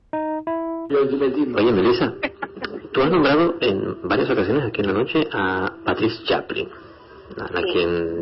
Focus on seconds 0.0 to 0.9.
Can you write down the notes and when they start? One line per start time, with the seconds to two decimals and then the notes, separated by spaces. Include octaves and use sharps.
0.13 D#4
0.47 E4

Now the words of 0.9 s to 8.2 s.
yo aquí metido? Oye, Melissa, tú has nombrado en varias ocasiones aquí en la noche a Patrice Chaplin, a, quien